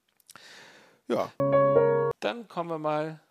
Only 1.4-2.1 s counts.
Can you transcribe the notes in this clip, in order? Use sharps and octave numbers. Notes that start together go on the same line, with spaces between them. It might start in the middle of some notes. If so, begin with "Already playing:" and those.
Already playing: C#3 C#5
C#5
A#4